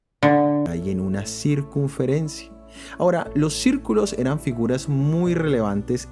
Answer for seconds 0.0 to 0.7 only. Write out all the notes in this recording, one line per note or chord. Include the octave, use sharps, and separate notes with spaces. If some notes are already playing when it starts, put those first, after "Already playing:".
D3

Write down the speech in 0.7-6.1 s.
hay en una circunferencia. Ahora, los círculos eran figuras muy relevantes